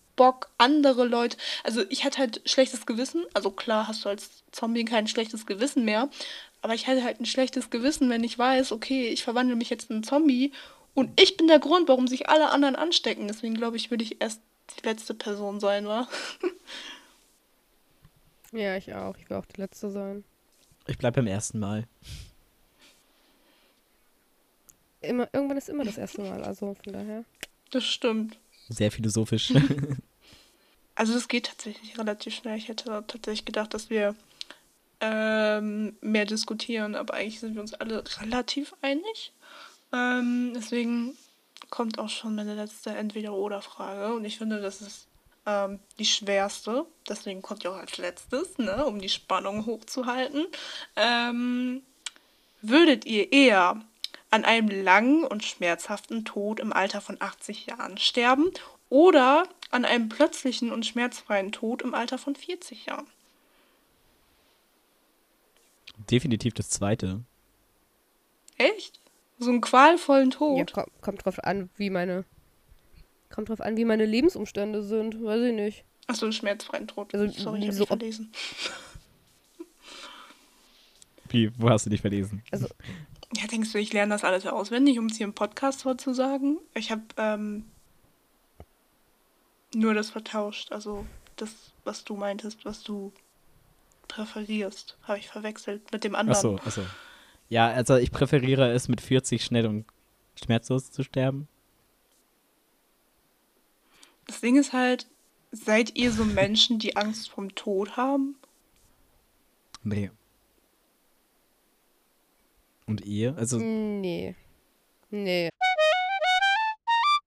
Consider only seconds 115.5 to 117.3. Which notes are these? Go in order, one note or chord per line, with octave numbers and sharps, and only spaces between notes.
F#5
D#5
F#5
G5
D#5
F#5
G5
A5
A#5
D6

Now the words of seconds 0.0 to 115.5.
Bock, andere Leute. Also, ich hatte halt schlechtes Gewissen. Also, klar hast du als Zombie kein schlechtes Gewissen mehr. Aber ich hätte halt ein schlechtes Gewissen, wenn ich weiß, okay, ich verwandle mich jetzt in einen Zombie und ich bin der Grund, warum sich alle anderen anstecken. Deswegen glaube ich, würde ich erst die letzte Person sein, wa? Ja, ich auch. Ich will auch die letzte sein. Ich bleibe beim ersten Mal. Immer, irgendwann ist immer das erste Mal, also von daher. Das stimmt. Sehr philosophisch. Also das geht tatsächlich relativ schnell. Ich hätte tatsächlich gedacht, dass wir ähm, mehr diskutieren, aber eigentlich sind wir uns alle relativ einig. Ähm, deswegen kommt auch schon meine letzte Entweder-Oder-Frage und ich finde, das ist ähm, die schwerste. Deswegen kommt die auch als letztes, ne, um die Spannung hochzuhalten. Ähm, würdet ihr eher an einem langen und schmerzhaften Tod im Alter von 80 Jahren sterben oder an einem plötzlichen und schmerzfreien Tod im Alter von 40 Jahren? Definitiv das zweite. Echt? So einen qualvollen Ja, Tod? kommt, kommt drauf an, wie meine. Kommt drauf an, wie meine Lebensumstände sind. Weiß ich nicht. Achso, einen schmerzfreien Tod. Also, Sorry, ich habe so verlesen. Wie, wo hast du dich verlesen? Ja, denkst du, ich lerne das alles auswendig, um es hier im Podcast vorzusagen? Ich habe ähm, nur das vertauscht. Also das, was du meintest, was du präferierst, habe ich verwechselt mit dem anderen. Achso, achso. Ja, also ich präferiere es mit 40 schnell und schmerzlos zu sterben. Das Ding ist halt, seid ihr so Menschen, die Angst vom Tod haben? Nee. Und ihr? Also, Nee. Nee,